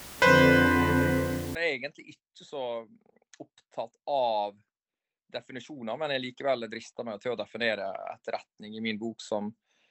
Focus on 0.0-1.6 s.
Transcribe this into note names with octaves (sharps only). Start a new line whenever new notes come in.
F2 D3 B4 C5